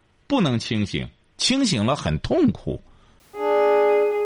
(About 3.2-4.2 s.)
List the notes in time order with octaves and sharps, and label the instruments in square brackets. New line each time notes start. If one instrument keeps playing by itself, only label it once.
[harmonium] D4 [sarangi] G#4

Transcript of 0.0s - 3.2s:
不能清醒？清醒了很痛苦。